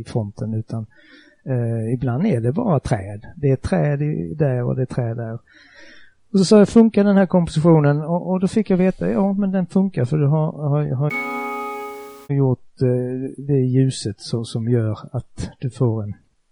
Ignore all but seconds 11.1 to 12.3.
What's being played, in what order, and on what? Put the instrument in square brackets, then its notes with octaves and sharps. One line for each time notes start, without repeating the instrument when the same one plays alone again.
[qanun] B3 C#4 [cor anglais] G#4 [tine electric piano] C#7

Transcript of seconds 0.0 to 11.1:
i fronten utan eh, ibland är det bara träd. Det är träd där och det är träd där. Och så sa jag, funkar den här kompositionen? Och, och då fick jag veta, ja men den funkar för du har, har, har